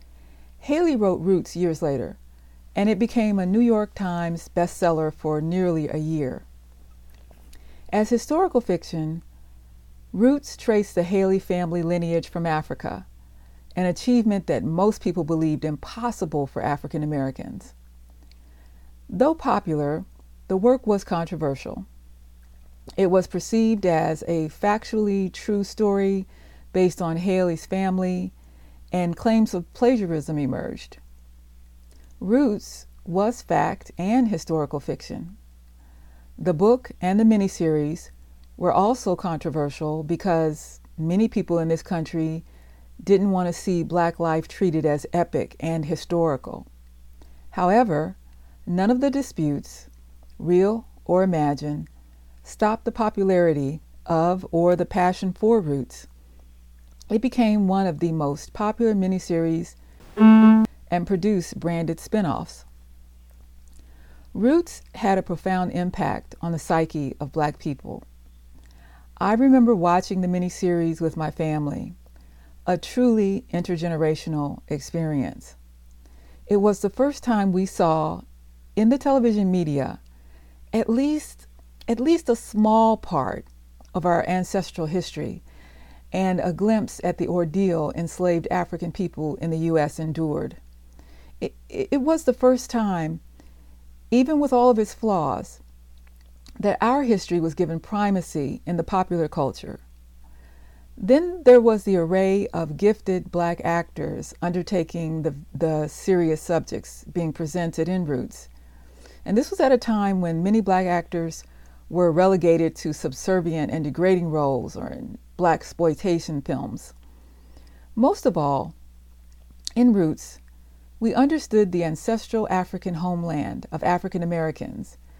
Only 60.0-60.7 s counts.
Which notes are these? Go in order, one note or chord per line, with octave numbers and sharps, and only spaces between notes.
A3